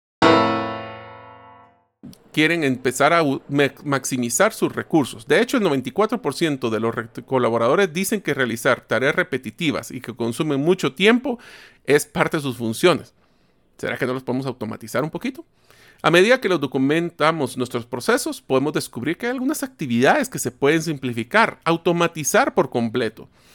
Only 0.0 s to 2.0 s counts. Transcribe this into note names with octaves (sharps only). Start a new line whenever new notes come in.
F2 A2 E4 A#4 B4 B5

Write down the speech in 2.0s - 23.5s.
quieren empezar a maximizar sus recursos. De hecho, el 94% de los colaboradores dicen que realizar tareas repetitivas y que consumen mucho tiempo es parte de sus funciones. ¿Será que no los podemos automatizar un poquito? A medida que los documentamos nuestros procesos, podemos descubrir que hay algunas actividades que se pueden simplificar, automatizar por completo.